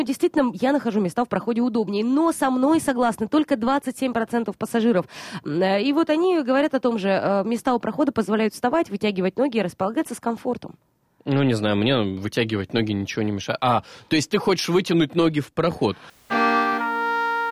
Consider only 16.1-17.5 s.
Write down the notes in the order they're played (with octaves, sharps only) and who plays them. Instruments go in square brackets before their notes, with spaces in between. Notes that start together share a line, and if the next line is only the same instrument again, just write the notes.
[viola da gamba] A#3 D4 [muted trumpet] G4
[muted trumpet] A#4